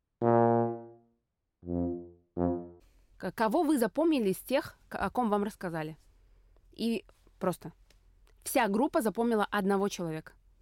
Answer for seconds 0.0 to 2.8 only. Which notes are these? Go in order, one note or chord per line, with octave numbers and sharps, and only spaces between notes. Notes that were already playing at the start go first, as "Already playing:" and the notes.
A#2
F2
F2